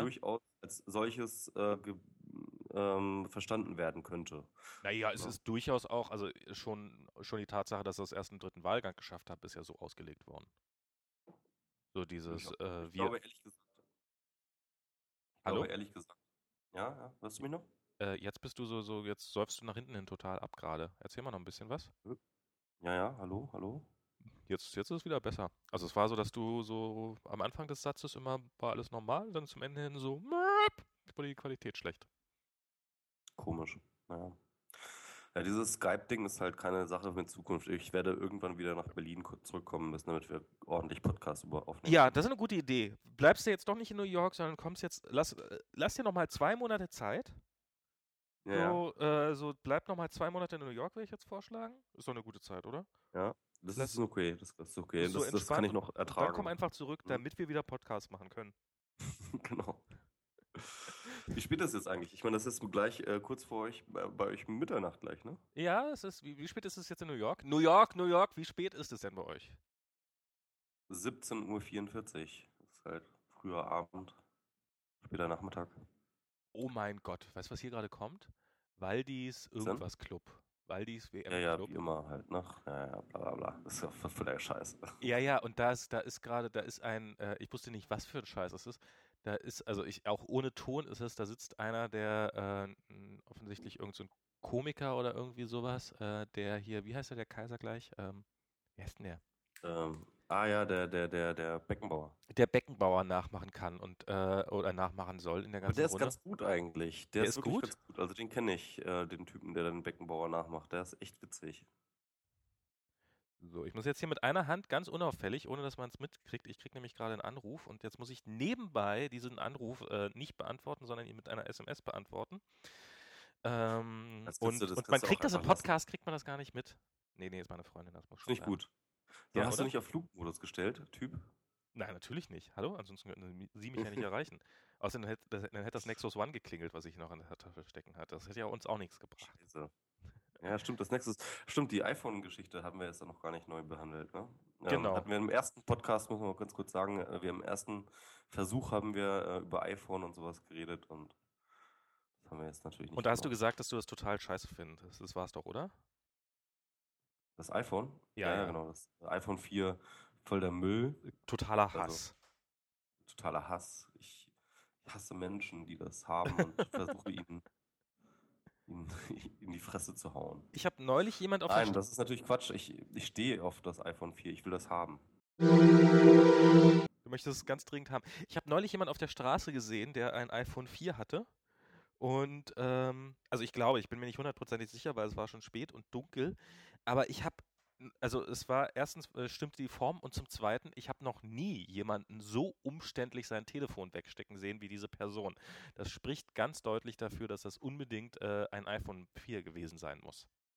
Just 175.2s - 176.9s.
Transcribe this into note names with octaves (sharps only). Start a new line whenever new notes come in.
E3 F3 E4 G4 A#4 B4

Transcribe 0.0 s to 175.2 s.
durchaus als solches äh, ähm, verstanden werden könnte. naja, es Ja. ist durchaus auch, also schon, schon die Tatsache, dass er es erst im dritten Wahlgang geschafft hat, ist ja so ausgelegt worden. So dieses, Ich, äh, ich wir, glaube ehrlich gesagt. Ich Hallo? glaube ehrlich gesagt. Ja, ja, hörst du mich noch? Äh, jetzt bist du so, so, jetzt säufst du nach hinten hin total ab gerade. Erzähl mal noch ein bisschen was. Ja, ja, hallo, hallo. Jetzt, jetzt ist es wieder besser. Also es war so, dass du so am Anfang des Satzes immer war alles normal, dann zum Ende hin so möp, wurde die Qualität schlecht. Komisch. Ja. Ja, dieses Skype-Ding ist halt keine Sache mit Zukunft. Ich werde irgendwann wieder nach Berlin ko- zurückkommen müssen, damit wir ordentlich Podcasts über aufnehmen. Ja, das ist eine gute Idee. Bleibst du jetzt doch nicht in New York, sondern kommst jetzt, lass, äh, lass dir noch mal zwei Monate Zeit. Ja. So, äh, so bleib noch mal zwei Monate in New York, würde ich jetzt vorschlagen. Ist doch eine gute Zeit, oder? ja. Das Lass- ist okay. Das, das ist okay. So Das, das kann ich noch und Dann ertragen. komm einfach zurück, Mhm. damit wir wieder Podcasts machen können. genau. Wie spät ist es jetzt eigentlich? Ich meine, das ist gleich äh, kurz vor euch, bei, bei euch Mitternacht gleich, ne? Ja, es ist, wie, wie spät ist es jetzt in New York? New York, New York, wie spät ist es denn bei euch? 17.44 Uhr. Das ist halt früher Abend, später Nachmittag. Oh mein Gott, weißt du, was hier gerade kommt? Waldis irgendwas Club. Waldis WM Ja, ja, Club. wie immer halt, ne? Ja, ja, bla bla bla. Das ist ja voll der Scheiß. Ja, ja, und da ist, da ist gerade, da ist ein, äh, ich wusste nicht, was für ein Scheiß es ist. Da ist, also ich, auch ohne Ton ist es, da sitzt einer, der äh, offensichtlich irgend so ein Komiker oder irgendwie sowas, äh, der hier, wie heißt der, der Kaiser gleich? Ähm, wie heißt denn der? Ähm, ah ja, der, der, der, der Beckenbauer. Der Beckenbauer nachmachen kann und äh, oder nachmachen soll in der Aber ganzen der ist Runde. ganz gut eigentlich. Der, Der ist, ist gut? ganz gut. Also den kenne ich, äh, den Typen, der den Beckenbauer nachmacht. Der ist echt witzig. So, ich muss jetzt hier mit einer Hand ganz unauffällig, ohne dass man es mitkriegt. Ich kriege nämlich gerade einen Anruf und jetzt muss ich nebenbei diesen Anruf äh, nicht beantworten, sondern ihn mit einer SMS beantworten. Ähm, und du- und man kriegt das im einfach lassen. Podcast, kriegt man das gar nicht mit. Nee, nee, ist meine Freundin, das muss schon ich sein. gut. Ja, hast du oder? nicht auf Flugmodus gestellt, Typ? Nein, natürlich nicht. Hallo? Ansonsten könnten Sie mich ja nicht erreichen. Außerdem hätte, das, dann hätte das Nexus One geklingelt, was ich noch in der Tasche stecken hatte. Das hätte ja uns auch nichts gebracht. Scheiße. Ja, stimmt, das ist, stimmt, die iPhone-Geschichte haben wir jetzt noch gar nicht neu behandelt, ne? Ähm, Genau. Hatten wir im ersten Podcast, muss man mal ganz kurz sagen, äh, wir im ersten Versuch haben wir äh, über iPhone und sowas geredet und das haben wir jetzt natürlich nicht Und da hast du gesagt, dass du das total scheiße findest. Das war's doch, oder? Das iPhone? Ja, ja. genau, das iPhone 4, voll der Müll, Totaler Also, Hass. totaler Hass. Ich, ich hasse Menschen, die das haben und versuche ihnen, in die Fresse zu hauen. Ich habe neulich jemand auf der Nein, das ist natürlich Quatsch. Ich, ich stehe auf das iPhone 4, ich will das haben.